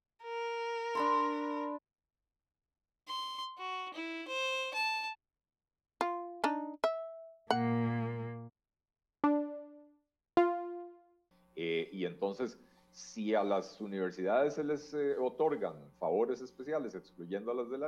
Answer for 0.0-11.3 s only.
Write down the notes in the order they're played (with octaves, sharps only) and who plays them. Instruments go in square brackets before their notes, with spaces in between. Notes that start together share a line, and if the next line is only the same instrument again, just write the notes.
[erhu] A#4
[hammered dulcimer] D4 B5 C6
[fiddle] C6
F#4
E4
C5
A5
[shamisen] F4
D4 D#4
E5
[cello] A#2 A#3 [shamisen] F#5
[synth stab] D4
F4